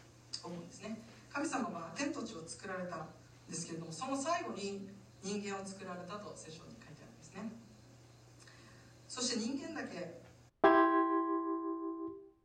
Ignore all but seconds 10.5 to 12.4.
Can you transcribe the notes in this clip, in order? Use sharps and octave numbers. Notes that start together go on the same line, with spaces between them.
E4 G4 C6 G#6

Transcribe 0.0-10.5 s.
思うんですね。神様は天と地を作られたんですけれどもその最後に人間を作られたと聖書に書いてあるんですね。そして人間だけ